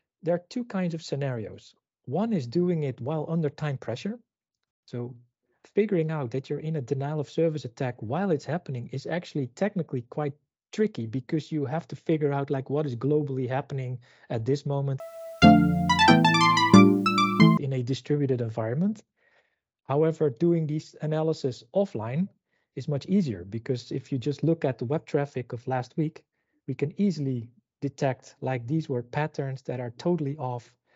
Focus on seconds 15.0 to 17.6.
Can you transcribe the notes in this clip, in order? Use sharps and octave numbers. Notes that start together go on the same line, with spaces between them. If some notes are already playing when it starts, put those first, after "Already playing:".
Already playing: E5
F2 D3 F3 A3 D4 F5
B5
A5
A2 E3 B3 E4 G5
A5
D6
C6
B5
A2 G3 D4 F4 D6
E6
D6
E3 A3 C6